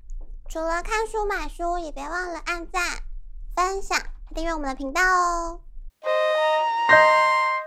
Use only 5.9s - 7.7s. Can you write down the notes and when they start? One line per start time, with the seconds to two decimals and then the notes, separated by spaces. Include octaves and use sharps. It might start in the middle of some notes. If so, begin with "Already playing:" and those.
6.05 C5 D#5
6.38 A#5
6.89 D#5 C6 G6 A#6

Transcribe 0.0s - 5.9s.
除了看书买书，也别忘了按赞、分享、订阅我们的频道哦。